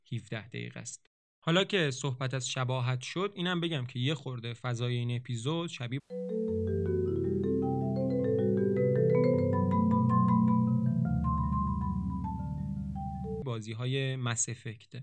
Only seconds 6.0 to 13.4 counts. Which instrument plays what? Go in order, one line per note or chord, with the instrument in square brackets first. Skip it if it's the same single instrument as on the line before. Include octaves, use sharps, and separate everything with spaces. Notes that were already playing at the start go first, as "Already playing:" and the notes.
[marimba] F#3 B4
A3 A4
F#2 A4
E3 G4
B3 F#4
C3 E4
F#4
G3 G4
C4 A4
C3 G5
G3 E5
C4 C5
B4
A2
A4
G3 F#4
B3 G4
C3 B4
E3 A4
B3 B4
C5
G2
C5
F#3 B5
A3 B5
B2 B5
F#3 C6
A3 B5
B2 B5
C3
E3
D2
D3 C6
B5
G3
C6
F#2
B5
F#3 B5
C4
B5
A2
A5
D3
G3
D2
C3 G5
F#3
A4